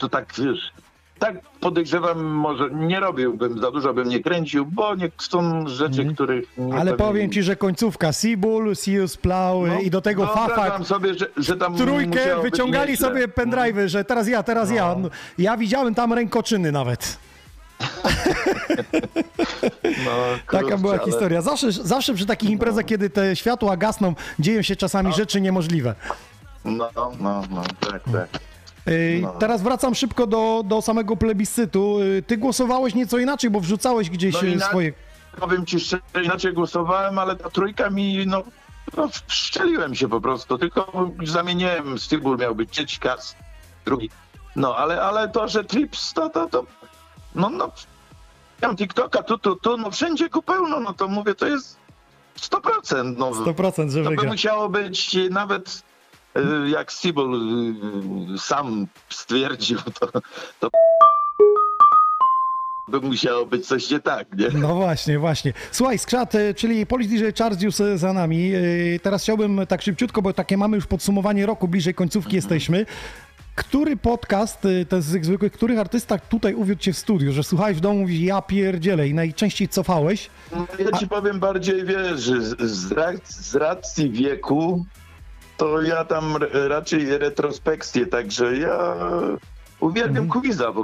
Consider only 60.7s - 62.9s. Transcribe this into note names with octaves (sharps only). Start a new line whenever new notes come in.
E5
D6
G#4
D#6
D6
D#6
C6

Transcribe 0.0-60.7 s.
to tak, wiesz, tak podejrzewam, może nie robiłbym, za dużo bym nie kręcił, bo nie są rzeczy, których nie Mhm. Ale powiem ci, że końcówka Seabull, Sius Plow No, i do tego wyobrażam Fafak sobie, że, że tam trójkę, wyciągali sobie pendrive'y, że teraz ja, teraz ja. No, Ja widziałem tam rękoczyny nawet. No, Taka kurczę, była ale- historia. Zawsze, zawsze przy takich imprezach, kiedy te światła gasną, dzieją się czasami rzeczy niemożliwe. No, no, no, tak, tak. No. Teraz wracam szybko do, do samego plebiscytu. Ty głosowałeś nieco inaczej, bo wrzucałeś gdzieś No yy, ina- swoje... Powiem ci szczerze, inaczej głosowałem, ale ta trójka mi, no, no szczeliłem się po prostu, tylko zamieniłem, Stibul miał być trzeci kas, drugi. No, ale, ale to, że Trips, to, to, to, no, no, mam TikToka, tu, tu, tu, no wszędzie ku pełno, no to mówię, to jest 100%, no. 100%, że To by wygra. musiało być nawet, jak Stibul y, sam stwierdził, to, to